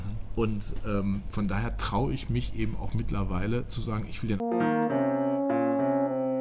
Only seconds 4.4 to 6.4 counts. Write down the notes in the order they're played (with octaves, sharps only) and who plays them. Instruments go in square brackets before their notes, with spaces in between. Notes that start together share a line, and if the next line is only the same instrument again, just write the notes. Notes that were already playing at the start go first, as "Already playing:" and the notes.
Already playing: [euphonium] A#3
[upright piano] F3
D#3
[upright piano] C3 [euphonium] C#4
[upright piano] A#2
C3
[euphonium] C4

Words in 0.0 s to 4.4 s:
Und ähm, von daher traue ich mich eben auch mittlerweile zu sagen, ich will den